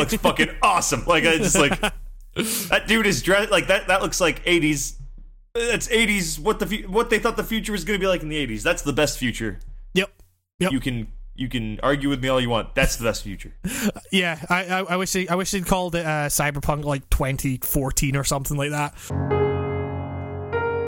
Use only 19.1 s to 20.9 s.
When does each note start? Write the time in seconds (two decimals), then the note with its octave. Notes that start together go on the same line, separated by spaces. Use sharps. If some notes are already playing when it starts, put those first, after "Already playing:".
Already playing: F#1 F2 C#3
19.31 G#4
20.53 A#4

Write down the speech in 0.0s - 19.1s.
looks fucking awesome. Like I just like that dude is dressed like that. That looks like eighties. That's eighties. What the what they thought the future was going to be like in the eighties. That's the best future. Yep. Yep. You can you can argue with me all you want. That's the best future. Yeah, I, I, I wish they, I wish they'd called it uh, Cyberpunk like 2014 or something like that,